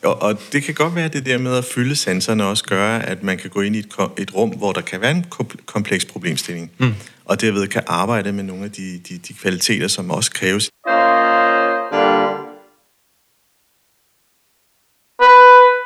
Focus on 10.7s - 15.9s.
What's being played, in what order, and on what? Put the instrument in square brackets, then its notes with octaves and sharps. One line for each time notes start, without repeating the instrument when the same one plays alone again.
[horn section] A#3 C#4 F4 C5 C#5 D#5
D3 G3 A#3 F4
[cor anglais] B4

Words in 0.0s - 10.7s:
Og, og det kan godt være, det der med at fylde sanserne også gør, at man kan gå ind i et, et rum, hvor der kan være en kompleks problemstilling. Mm og derved kan arbejde med nogle af de, de, de kvaliteter, som også kræves i